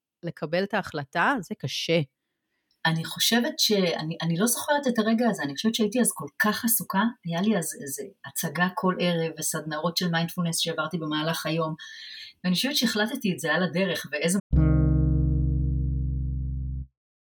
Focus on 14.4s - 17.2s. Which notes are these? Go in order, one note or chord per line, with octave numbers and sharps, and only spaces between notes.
C2 D#3